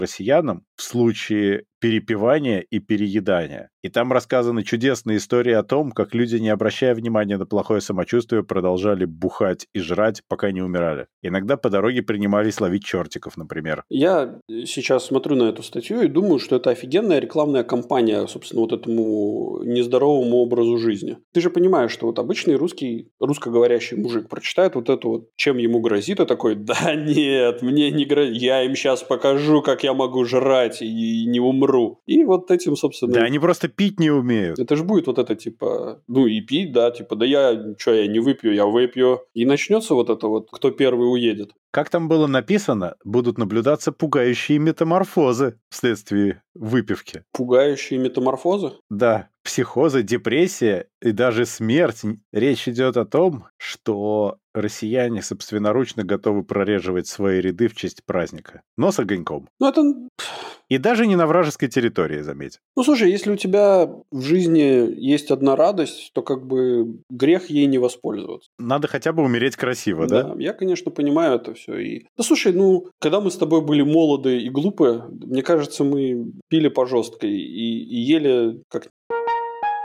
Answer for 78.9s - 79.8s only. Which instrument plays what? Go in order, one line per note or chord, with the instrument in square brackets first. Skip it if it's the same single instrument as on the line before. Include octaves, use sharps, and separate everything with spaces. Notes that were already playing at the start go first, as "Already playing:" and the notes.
[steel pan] A#4
A#5
G#5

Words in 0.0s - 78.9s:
россиянам в случае перепивания и переедания. И там рассказаны чудесные истории о том, как люди, не обращая внимания на плохое самочувствие, продолжали бухать и жрать, пока не умирали. Иногда по дороге принимались ловить чертиков, например. Я сейчас смотрю на эту статью и думаю, что это офигенная рекламная кампания, собственно, вот этому нездоровому образу жизни. Ты же понимаешь, что вот обычный русский, русскоговорящий мужик прочитает вот это вот, чем ему грозит, и такой, да нет, мне не грозит, я им сейчас покажу, как я могу жрать и не умру. И вот этим, собственно... Да, они просто пить не умеют. Это же будет вот это, типа, ну и пить, да, типа, да я, что, я не выпью, я выпью. И начнется вот это вот, кто первый уедет. Как там было написано, будут наблюдаться пугающие метаморфозы вследствие выпивки. Пугающие метаморфозы? Да, психозы, депрессия и даже смерть. Речь идет о том, что россияне собственноручно готовы прореживать свои ряды в честь праздника. Но с огоньком. Ну, это и даже не на вражеской территории, заметь. Ну, слушай, если у тебя в жизни есть одна радость, то как бы грех ей не воспользоваться. Надо хотя бы умереть красиво, да? Да, я, конечно, понимаю это все. И... Да, слушай, ну, когда мы с тобой были молоды и глупы, мне кажется, мы пили по жесткой и, и ели как